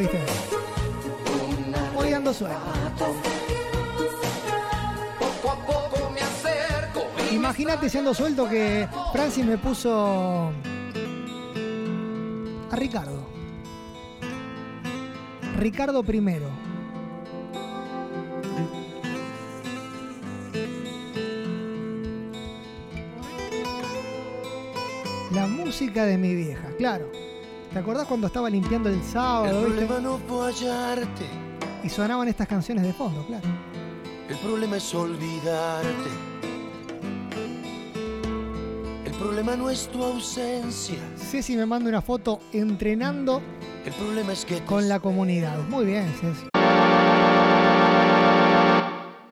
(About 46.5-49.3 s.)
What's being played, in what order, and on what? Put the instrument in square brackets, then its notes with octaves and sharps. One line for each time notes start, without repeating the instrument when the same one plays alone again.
[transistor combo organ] F3 G3 A#3 D4 A4 C#5